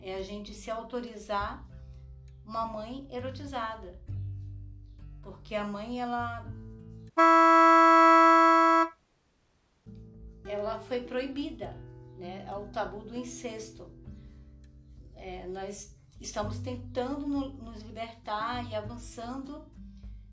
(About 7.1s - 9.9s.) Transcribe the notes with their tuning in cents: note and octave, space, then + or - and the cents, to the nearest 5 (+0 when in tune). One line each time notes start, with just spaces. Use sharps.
E4 +0 C#6 +0